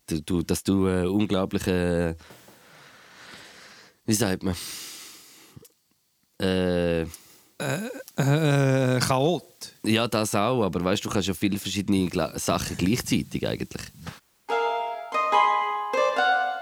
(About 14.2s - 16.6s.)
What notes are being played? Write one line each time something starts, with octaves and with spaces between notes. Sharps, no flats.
G#4 A#4 E5 F5
D#5 C6
G#4 B5 C6
C5 D5
F5 F#5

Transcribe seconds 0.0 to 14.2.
du, dass du äh, unglaubliche, wie sagt man, äh, Äh, Chaot. ja das auch, aber weißt du, du kannst ja viele verschiedene Sachen gleichzeitig eigentlich.